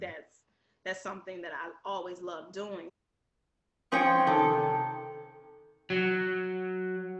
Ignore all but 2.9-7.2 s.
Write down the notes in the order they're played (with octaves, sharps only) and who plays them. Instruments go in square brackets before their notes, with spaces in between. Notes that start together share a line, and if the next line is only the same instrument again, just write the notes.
[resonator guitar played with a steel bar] F3 C4 C#4 C#5 G5
C3 D#3 A4
[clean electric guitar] F#3